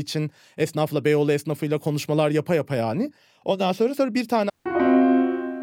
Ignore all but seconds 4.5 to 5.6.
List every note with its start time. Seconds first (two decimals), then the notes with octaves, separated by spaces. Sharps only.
4.66 F#4
4.70 F4
4.75 D#5
4.80 C4